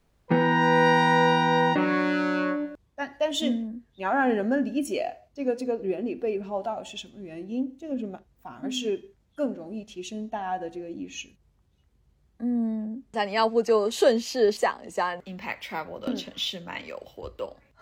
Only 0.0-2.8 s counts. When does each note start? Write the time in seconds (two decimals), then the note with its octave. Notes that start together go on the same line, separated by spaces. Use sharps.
0.31 E3 B3 B4 G5 A#5
1.75 F#3 D4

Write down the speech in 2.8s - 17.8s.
但但是嗯你要让人们理解这个这个原理背后到底是什么原因，这个是蛮反而是更容易提升大家的这个意识。嗯，那你要不就顺势想一下 Impact Travel 的城市漫游活动。